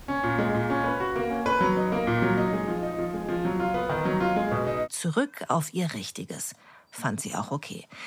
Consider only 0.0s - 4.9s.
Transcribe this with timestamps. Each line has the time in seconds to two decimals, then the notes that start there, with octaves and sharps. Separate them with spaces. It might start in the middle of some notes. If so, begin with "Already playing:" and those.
0.08 C#4
0.23 A#2
0.38 G#3
0.55 A#2
0.70 C#4
0.84 B4
1.00 F#4
1.16 A#3
1.30 C#4
1.46 B4
1.61 F#3
1.77 D#4
1.92 A#3
2.07 A#2
2.22 F#3
2.37 D#4
2.53 G#3
2.67 F3
2.83 D#4
2.98 F3
3.14 G#3
3.29 F3
3.45 F#3
3.60 F4
3.74 B3
3.89 D#3
4.05 F#3
4.20 F4
4.36 G#3
4.52 B2
4.67 D#4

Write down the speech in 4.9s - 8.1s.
zurück auf ihr richtiges fand sie auch okay.